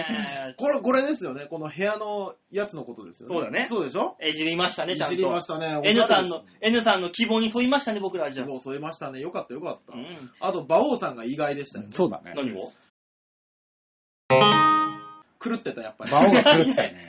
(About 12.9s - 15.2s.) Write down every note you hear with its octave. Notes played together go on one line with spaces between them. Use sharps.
C3
G#3
D#4